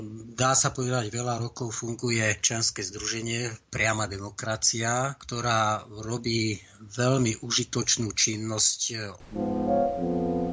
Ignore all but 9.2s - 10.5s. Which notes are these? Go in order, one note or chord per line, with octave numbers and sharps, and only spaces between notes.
G#2 F3 B3
C#5 F5
F2 F3 B3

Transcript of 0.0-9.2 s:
dá sa povedať, veľa rokov funguje občianske združenie Priama demokracia, ktorá robí veľmi užitočnú činnosť